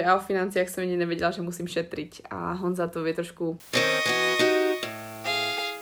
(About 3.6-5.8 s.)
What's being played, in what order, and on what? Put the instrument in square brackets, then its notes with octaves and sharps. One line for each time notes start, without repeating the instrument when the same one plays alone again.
[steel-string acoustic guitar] D#3 C4 C#4 [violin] D#5 C#6
[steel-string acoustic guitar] E3 B3 F#4
D#4 F#4 G4
A2
[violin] G#4 F5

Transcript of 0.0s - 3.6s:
ja o financiách som ani nevedela, že musím šetriť a Honza to vie trošku